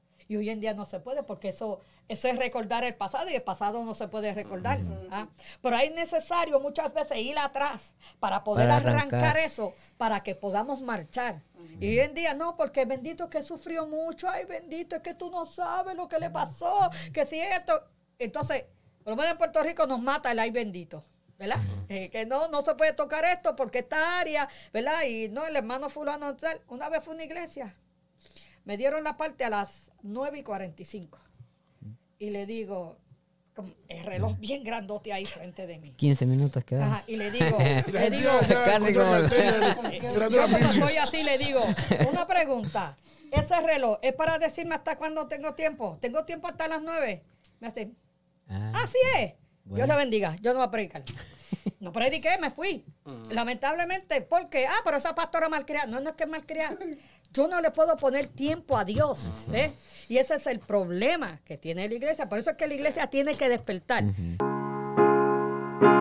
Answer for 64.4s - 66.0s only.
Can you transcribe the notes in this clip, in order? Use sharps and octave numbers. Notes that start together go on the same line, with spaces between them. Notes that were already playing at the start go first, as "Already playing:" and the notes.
Already playing: C#3 G#3 F4 G#4
C#3 G#3 F4 G#4
C#3 G#3 F4 G#4